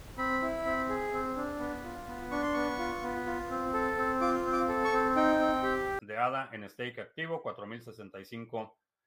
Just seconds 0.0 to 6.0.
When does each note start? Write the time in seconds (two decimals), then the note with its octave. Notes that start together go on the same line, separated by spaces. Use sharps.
0.18 C4 B5
0.42 E4
0.65 C4
0.89 G#4
1.12 C4
1.37 D4
1.60 B3
1.84 F4
2.07 B3
2.31 D4 C#6
2.42 C6
2.53 B3 C#6
2.78 F4
3.03 B3
3.26 F4
3.50 C4
3.74 A4
3.97 C4
4.21 F4 D6
4.45 C4
4.53 D6
4.69 A4
4.84 C#6
4.93 C4
5.16 D#4 G5
5.40 C4
5.63 G4